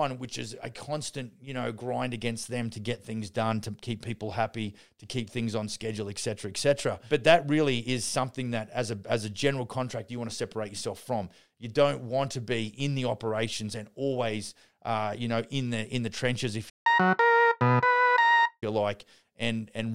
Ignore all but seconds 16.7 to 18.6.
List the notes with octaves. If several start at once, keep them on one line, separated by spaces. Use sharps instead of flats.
A#5
F#3
A#4
B2
B4
A#5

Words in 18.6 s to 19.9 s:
you like, and and